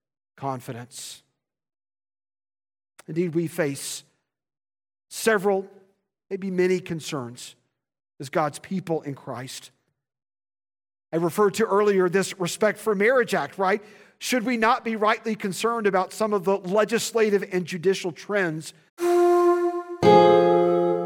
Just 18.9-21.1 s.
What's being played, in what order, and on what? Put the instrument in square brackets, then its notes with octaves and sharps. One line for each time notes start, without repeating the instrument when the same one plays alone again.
[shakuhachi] F4
[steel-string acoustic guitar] F3 G#4 [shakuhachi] A4